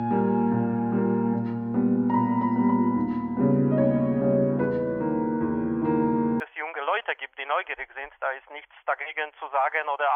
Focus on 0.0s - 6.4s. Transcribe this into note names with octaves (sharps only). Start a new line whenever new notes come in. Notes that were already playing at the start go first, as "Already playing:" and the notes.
Already playing: A#2 G#5
G3 A#3
A#2
G3 A#3
A#2
G3 B3
A#5
A#2 B5
B5
G3 B3
B5
D#2
C#3 G3 B3
D#5
D#2 C#5
C#3 G3 B3
E2 B4
D#3 A#3
E2
D#3 A#3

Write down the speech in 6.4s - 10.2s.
es junge Leute gibt, die neugierig sind. Da ist nichts dagegen zu sagen oder